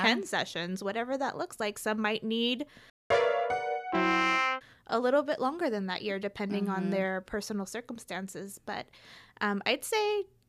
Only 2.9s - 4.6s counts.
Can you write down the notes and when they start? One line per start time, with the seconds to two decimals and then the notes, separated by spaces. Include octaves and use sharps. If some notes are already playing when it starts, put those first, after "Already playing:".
3.10 A#4 B4 C#5 D5 E5 F5
3.50 F#5
3.93 F#3 C4 E4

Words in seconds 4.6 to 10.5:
a little bit longer than that year, depending Mm-hmm. on their personal circumstances. But um, I'd say